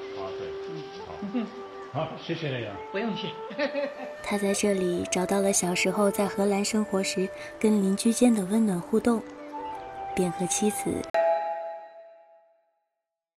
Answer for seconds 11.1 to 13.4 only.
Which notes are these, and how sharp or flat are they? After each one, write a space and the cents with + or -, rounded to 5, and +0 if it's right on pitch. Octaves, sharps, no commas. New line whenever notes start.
E5 +10 G#5 +0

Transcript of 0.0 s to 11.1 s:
好对，好，好，谢谢你啊。不用谢。他在这里找到了小时候在荷兰生活时跟邻居间的温暖互动，便和妻子